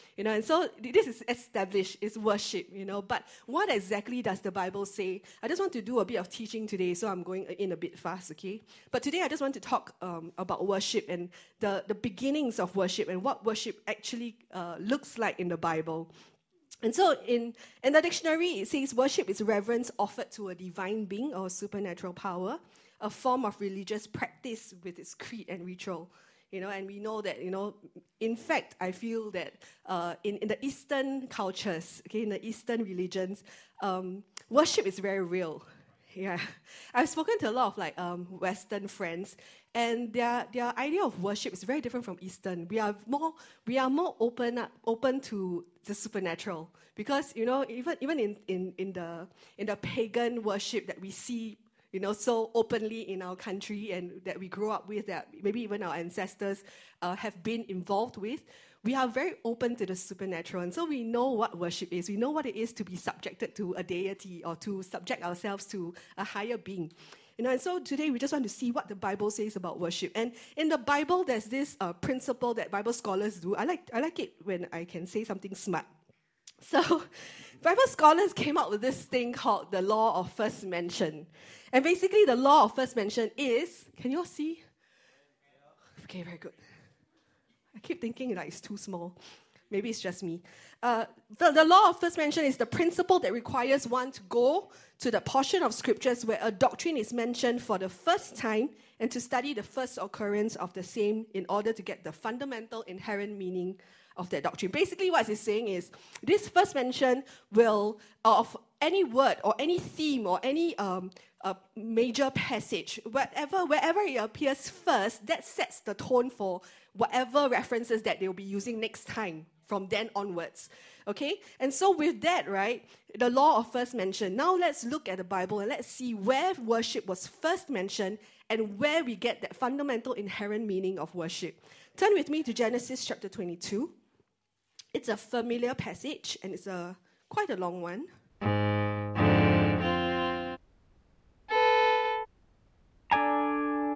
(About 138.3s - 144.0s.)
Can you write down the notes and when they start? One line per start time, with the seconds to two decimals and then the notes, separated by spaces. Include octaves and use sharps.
138.41 G#2
139.15 F2 G#2 D3
139.81 C4 F4
141.49 A4 B4
143.11 D4 A4 D5 G#5 A#5